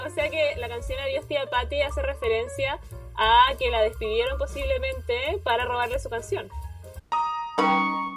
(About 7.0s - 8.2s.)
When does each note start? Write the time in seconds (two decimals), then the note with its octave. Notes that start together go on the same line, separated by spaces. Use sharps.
7.12 A#5 D#6
7.58 G3 C#4 D#4 B4 G5 C#6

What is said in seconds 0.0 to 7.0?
O sea que la canción Adiós tía Patty hace referencia a que la despidieron posiblemente para robarle su canción.